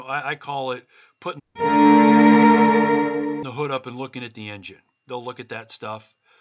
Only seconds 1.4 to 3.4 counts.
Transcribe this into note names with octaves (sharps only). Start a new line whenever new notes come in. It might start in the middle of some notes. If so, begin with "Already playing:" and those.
D3 A3 A#4